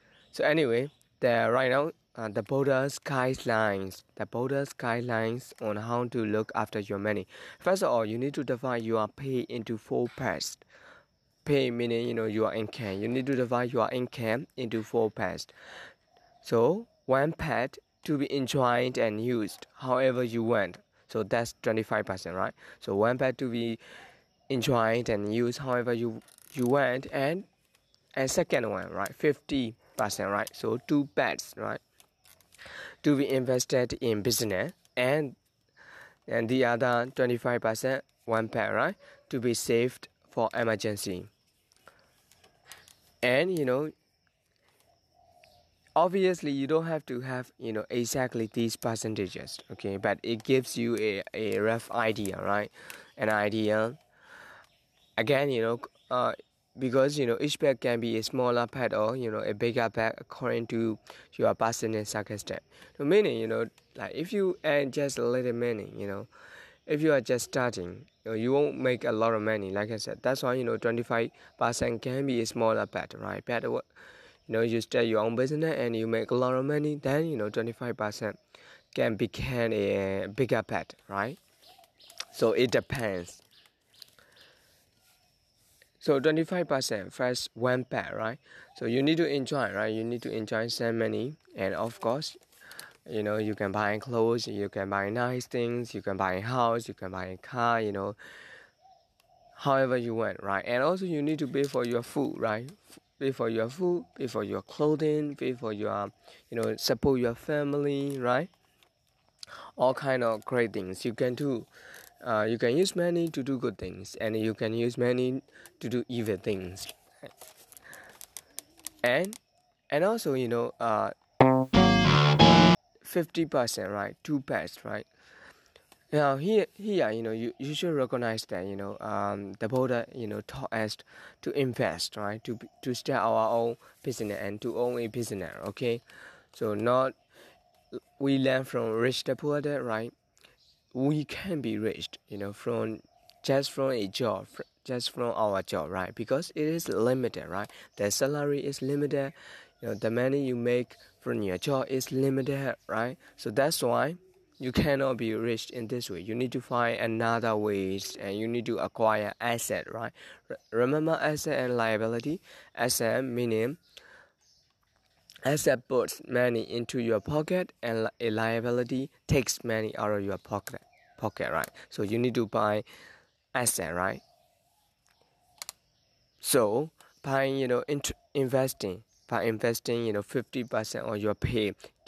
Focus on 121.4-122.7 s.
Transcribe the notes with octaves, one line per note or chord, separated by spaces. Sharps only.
C3
G#1 F#3 A#3
D2
D#2 A2 F3 G#5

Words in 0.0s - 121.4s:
so anyway, the right now uh, the Buddha's guidelines, the Buddha's guidelines on how to look after your money. First of all, you need to divide your pay into four parts. Pay meaning you know your income. You need to divide your income into four parts. So one part to be enjoyed and used however you want. So that's 25%, right? So one part to be enjoyed and used however you you want and and second one, right? 50 percent, right? So two bets, right? To be invested in business and and the other 25 percent one pair, right? To be saved for emergency. And you know, obviously you don't have to have you know exactly these percentages, okay? But it gives you a, a rough idea, right? An idea. Again, you know, uh, because you know each pack can be a smaller pad or you know a bigger pack according to your personal circumstance. So meaning you know like if you earn just a little money, you know, if you are just starting, you, know, you won't make a lot of money. Like I said, that's why you know 25% can be a smaller pad, right? Pad, uh, you know, you start your own business and you make a lot of money, then you know 25% can become a bigger pad, right? So it depends so 25% first one pair, right? So you need to enjoy, right? You need to enjoy ceremony, and of course, you know you can buy clothes, you can buy nice things, you can buy a house, you can buy a car, you know, however you want, right? And also you need to pay for your food, right? Pay for your food, pay for your clothing, pay for your, you know, support your family, right? All kind of great things you can do uh, you can use money to do good things and you can use money to do evil things. And and also you know uh